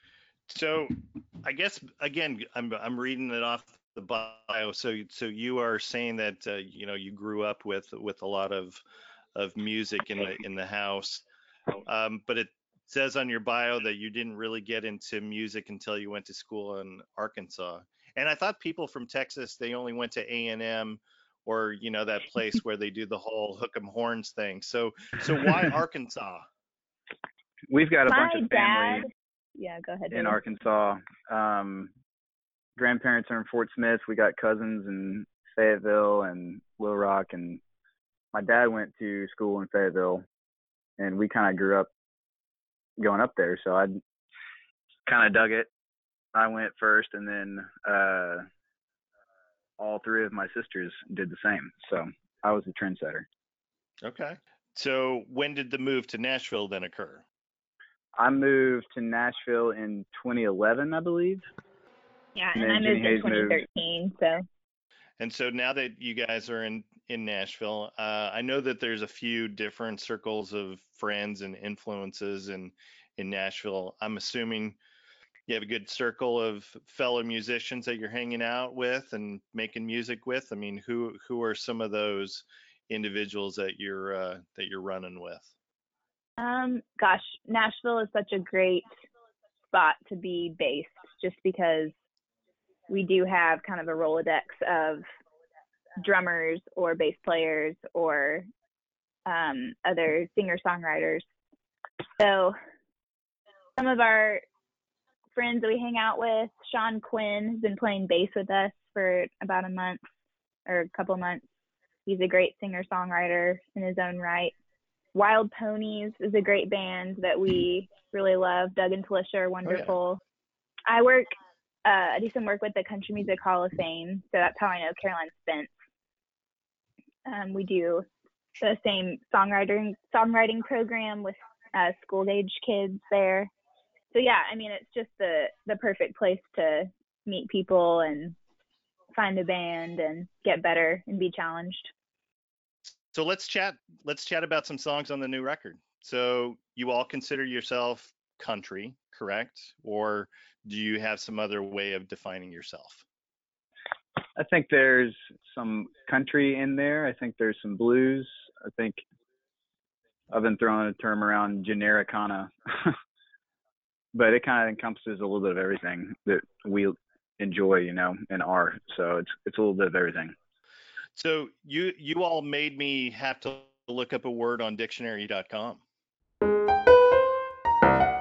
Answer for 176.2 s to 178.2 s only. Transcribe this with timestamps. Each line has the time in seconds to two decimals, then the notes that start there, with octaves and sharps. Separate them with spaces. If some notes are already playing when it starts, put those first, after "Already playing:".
176.42 G#3
176.68 G5
176.87 B4
177.12 C5
177.65 A#5
177.83 C2
178.00 F#5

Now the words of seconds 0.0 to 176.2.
So I guess again, I'm I'm reading it off the bio. So so you are saying that uh, you know you grew up with with a lot of of music in the in the house, um, but it says on your bio that you didn't really get into music until you went to school in Arkansas. And I thought people from Texas they only went to A and M or you know that place where they do the whole hook 'em horns thing. So so why Arkansas? We've got a bunch my of dad, family yeah, go ahead. in David. Arkansas. Um, grandparents are in Fort Smith. We got cousins in Fayetteville and Little Rock, and my dad went to school in Fayetteville, and we kind of grew up going up there. So I kind of dug it. I went first, and then uh, all three of my sisters did the same. So I was the trendsetter. Okay. So when did the move to Nashville then occur? I moved to Nashville in 2011, I believe. Yeah, And and I then moved Jenny in Hayes moved. 2013. So And so now that you guys are in in Nashville, uh, I know that there's a few different circles of friends and influences in in Nashville. I'm assuming you have a good circle of fellow musicians that you're hanging out with and making music with. I mean, who who are some of those individuals that you're uh, that you're running with? Um, gosh, Nashville is such a great spot to be based just because we do have kind of a Rolodex of drummers or bass players or um, other singer songwriters. So some of our friends that we hang out with, Sean Quinn has been playing bass with us for about a month or a couple months. He's a great singer songwriter in his own right. Wild Ponies is a great band that we really love. Doug and Telisha are wonderful. I work, uh, I do some work with the Country Music Hall of Fame, so that's how I know Caroline Spence. Um, we do the same songwriting songwriting program with uh, school age kids there. So yeah, I mean it's just the the perfect place to meet people and find a band and get better and be challenged. So let's chat. Let's chat about some songs on the new record. So you all consider yourself country, correct? Or do you have some other way of defining yourself? I think there's some country in there. I think there's some blues. I think I've been throwing a term around genericana, but it kind of encompasses a little bit of everything that we enjoy, you know, and are. So it's it's a little bit of everything. So you you all made me have to look up a word on dictionary.com.